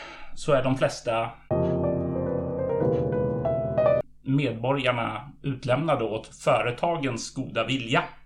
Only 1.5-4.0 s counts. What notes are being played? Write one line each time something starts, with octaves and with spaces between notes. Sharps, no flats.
F#1 F2 C3 F3 D#5
D5
C5
B4
B4
B4
C5
A#4
E1 D#2 C#3 E3 G#3 B4
B4
E5
D#5
D5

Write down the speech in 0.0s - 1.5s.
så är de flesta